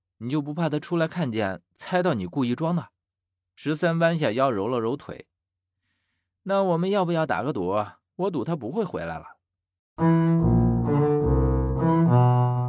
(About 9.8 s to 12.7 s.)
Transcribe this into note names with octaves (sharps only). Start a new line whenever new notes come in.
E3
A#1
D3
C2
E3
B2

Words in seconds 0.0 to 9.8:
你就不怕他出来看见，猜到你故意装的？”十三弯下腰揉了揉腿：“那我们要不要打个赌？我赌他不会回来了。”